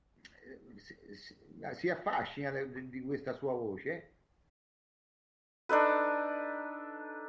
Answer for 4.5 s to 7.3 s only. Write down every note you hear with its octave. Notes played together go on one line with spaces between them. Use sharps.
D4 D#4 A4 B4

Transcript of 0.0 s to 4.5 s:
eh, si, si- si affascina de- di questa sua voce